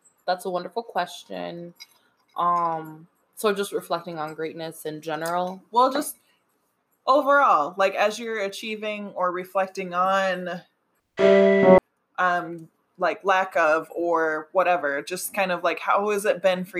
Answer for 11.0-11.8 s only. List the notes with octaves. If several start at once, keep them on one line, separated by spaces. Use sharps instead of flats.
G3 E5
F#3